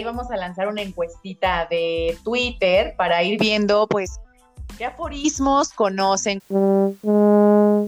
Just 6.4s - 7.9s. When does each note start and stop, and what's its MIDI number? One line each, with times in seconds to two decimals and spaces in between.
6.51 6.87 55
7.06 7.84 56